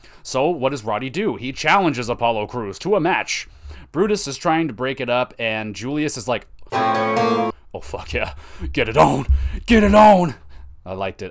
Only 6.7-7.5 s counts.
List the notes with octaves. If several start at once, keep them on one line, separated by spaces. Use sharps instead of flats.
A2 F3 A3 C4
C#4
A#3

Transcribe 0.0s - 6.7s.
So, what does Roddy do? He challenges Apollo Crews to a match. Brutus is trying to break it up, and Julius is like,